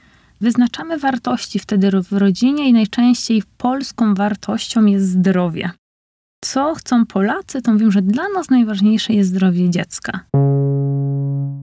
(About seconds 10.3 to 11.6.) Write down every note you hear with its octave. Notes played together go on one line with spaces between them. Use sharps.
C#3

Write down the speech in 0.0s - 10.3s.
Wyznaczamy wartości wtedy w rodzinie i najczęściej polską wartością jest zdrowie. Co chcą Polacy, to mówią, że dla nas najważniejsze jest zdrowie dziecka.